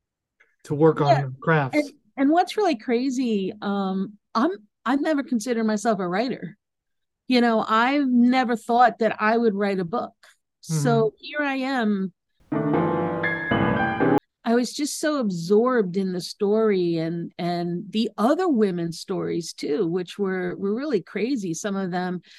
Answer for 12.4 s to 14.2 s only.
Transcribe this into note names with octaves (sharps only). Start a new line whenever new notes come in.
D#3 A3 D4
G1 E3 F3
G#6 A6 C7
D#1 C2 F#2 A2 E3 F#7
G5 G6
C3 E3 C#4 D4 G4 G#4